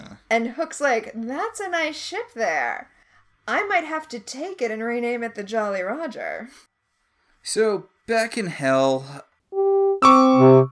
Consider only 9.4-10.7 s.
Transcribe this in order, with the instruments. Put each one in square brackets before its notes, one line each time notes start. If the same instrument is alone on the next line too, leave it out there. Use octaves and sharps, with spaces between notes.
[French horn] G4
[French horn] C4 [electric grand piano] C#6 D6 E6
[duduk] C3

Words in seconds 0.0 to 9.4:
And Hook's like, that's a nice ship there. I might have to take it and rename it the Jolly Roger. So back in hell,